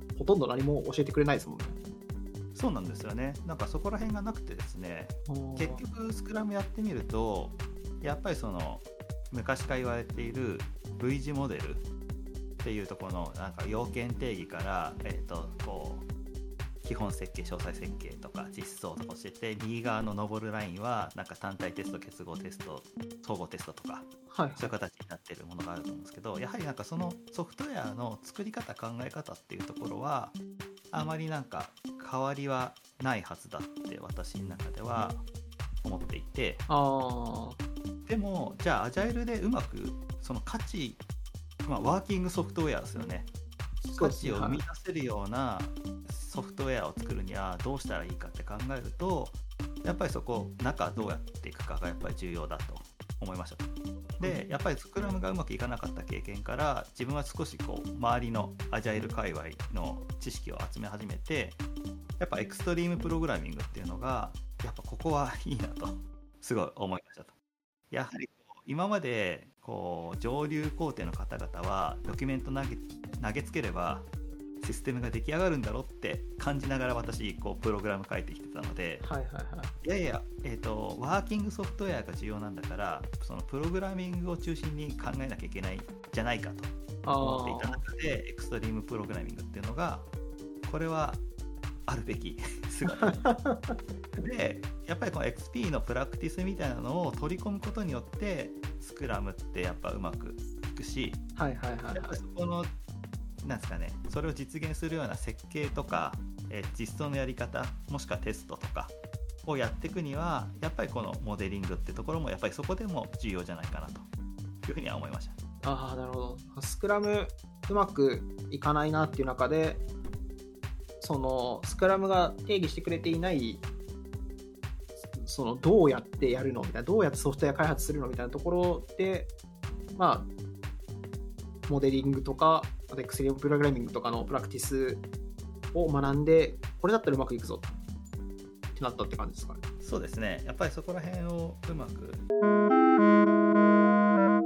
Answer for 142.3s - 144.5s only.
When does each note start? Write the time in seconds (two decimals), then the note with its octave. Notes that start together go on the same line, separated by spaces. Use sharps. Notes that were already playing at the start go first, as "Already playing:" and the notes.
Already playing: A#3 G#4 E5
142.42 G#3 F4
142.70 C4 E4
142.98 G#3 E4
143.26 G#3 E5
143.54 G#3 A#4
143.82 F5
144.10 E4
144.17 G3
144.28 G#3